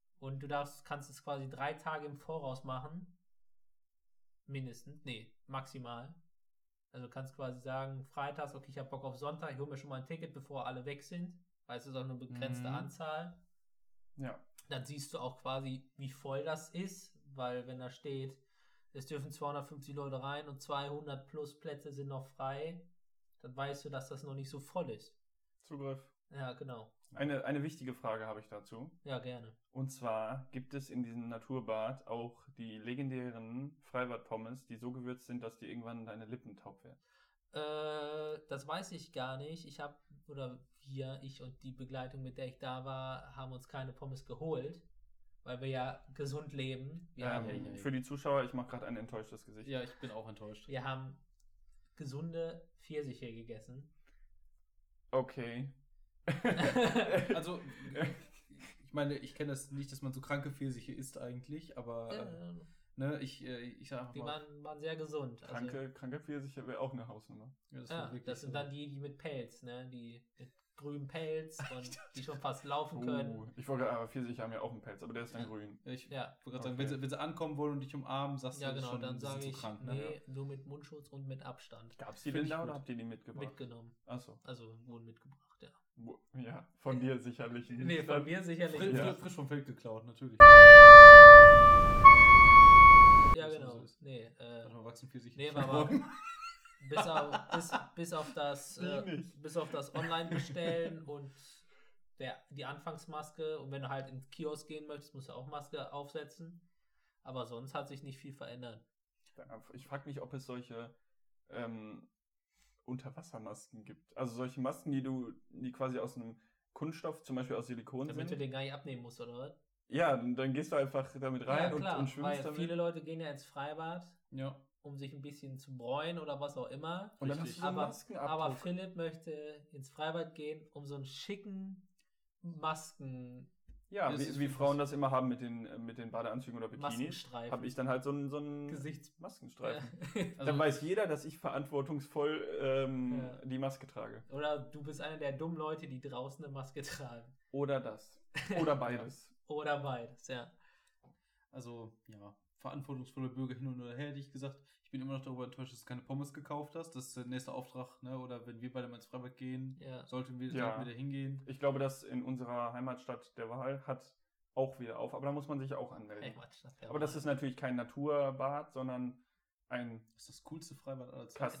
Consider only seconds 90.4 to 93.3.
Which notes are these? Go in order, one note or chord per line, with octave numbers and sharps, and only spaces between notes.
D5
C#6